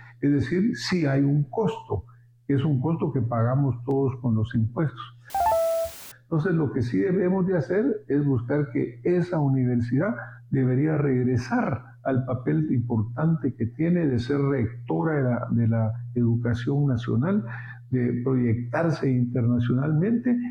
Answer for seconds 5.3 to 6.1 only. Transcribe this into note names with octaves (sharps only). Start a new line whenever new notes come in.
G5
F5
A5
E5